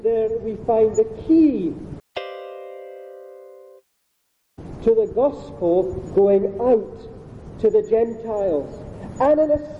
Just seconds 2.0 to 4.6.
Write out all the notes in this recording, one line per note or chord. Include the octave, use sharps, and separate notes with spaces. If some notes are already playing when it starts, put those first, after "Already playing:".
G4 B4 C5 D5 D#5 F5